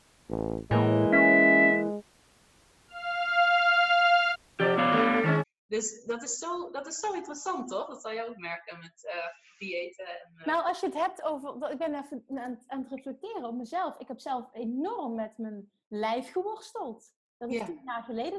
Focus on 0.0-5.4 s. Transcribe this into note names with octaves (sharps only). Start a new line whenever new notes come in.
A1
A2 E3 G#3 A#3
C#4 E5
F5 F6
C3 F3 G4 D5
B3 C#5 F5
G2 G3 A3
D#3 G#3 C#4